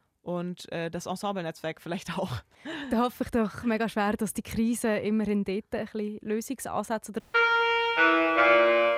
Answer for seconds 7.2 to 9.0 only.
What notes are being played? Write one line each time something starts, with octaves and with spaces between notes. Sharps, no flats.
A#4
E3
A#2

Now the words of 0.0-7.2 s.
und äh, das Ensemble-Netzwerk vielleicht auch. Da hoffe ich doch mega schwer, dass die Krise immerhin dort ein bisschen Lösungsansätze oder